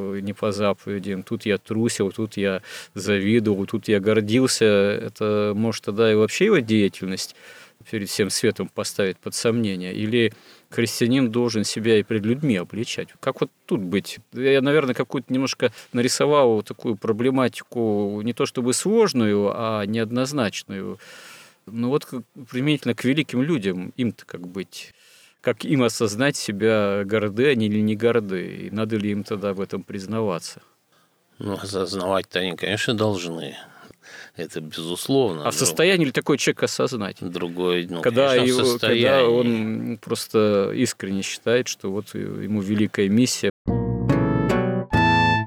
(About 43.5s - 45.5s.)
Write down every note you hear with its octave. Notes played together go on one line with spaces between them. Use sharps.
B1 A#2 A#3
C#3 E3 A4
B2 F#3 G3
E2 A2 E4 A5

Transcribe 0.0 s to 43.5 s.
не по заповедям, тут я трусил, тут я завидовал, тут я гордился. Это может тогда и вообще его деятельность перед всем светом поставить под сомнение? Или христианин должен себя и перед людьми обличать? Как вот тут быть? Я, наверное, какую-то немножко нарисовал такую проблематику не то чтобы сложную, а неоднозначную. Ну вот применительно к великим людям, им-то как быть? Как им осознать себя, горды они или не горды, и надо ли им тогда в этом признаваться? Ну, осознавать-то они, конечно, должны. Это безусловно. А в состоянии ли такой человек осознать? Другой, ну, когда, конечно, его, когда он просто искренне считает, что вот ему великая миссия